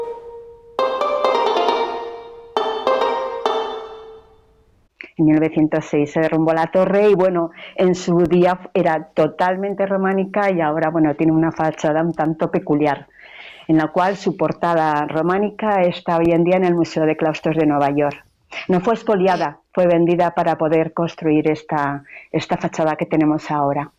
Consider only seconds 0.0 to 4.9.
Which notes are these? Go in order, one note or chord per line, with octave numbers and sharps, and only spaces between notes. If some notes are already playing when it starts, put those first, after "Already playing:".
Already playing: A#4
C5
D5
C5
A#4
A4
F4
A#4
A4
C5
A#4
A4